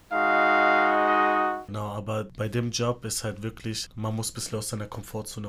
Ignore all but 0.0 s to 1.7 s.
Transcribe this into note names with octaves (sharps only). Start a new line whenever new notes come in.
G#3 D#4 F#4 F5
D#5